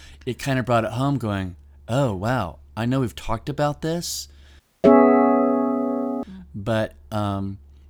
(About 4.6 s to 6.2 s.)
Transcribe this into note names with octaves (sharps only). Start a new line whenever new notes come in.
B3 C#4 G#4 C#5 E5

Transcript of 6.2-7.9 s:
but um,